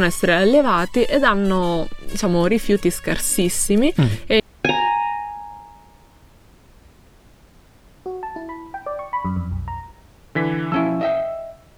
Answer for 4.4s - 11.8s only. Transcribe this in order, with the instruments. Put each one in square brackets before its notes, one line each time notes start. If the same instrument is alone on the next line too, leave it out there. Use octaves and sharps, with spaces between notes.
[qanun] G#5 A#5
[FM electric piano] F#4
A5
E4
B5
G5
D5
C#6
B5
F#2
F2
B1
A#5
[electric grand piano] D3 E3 B6
[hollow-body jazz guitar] F3 C#4 E4 [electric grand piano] E6
[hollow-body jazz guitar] D#5 E5 G5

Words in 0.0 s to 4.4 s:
essere allevati ed hanno diciamo, rifiuti scarsissimi mm. e